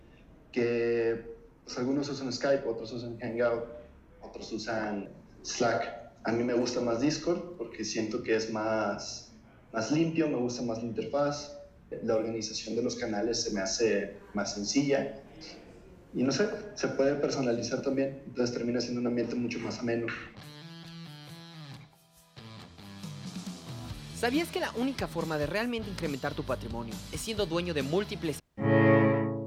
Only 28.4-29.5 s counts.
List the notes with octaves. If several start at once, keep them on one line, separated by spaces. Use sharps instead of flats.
A2 C#3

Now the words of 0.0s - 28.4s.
que pues, algunos usan Skype, otros usan Hangout, otros usan Slack. A mí me gusta más Discord porque siento que es más, más limpio, me gusta más la interfaz, la organización de los canales se me hace más sencilla y no sé, se puede personalizar también, entonces termina siendo un ambiente mucho más ameno. ¿Sabías que la única forma de realmente incrementar tu patrimonio es siendo dueño de múltiples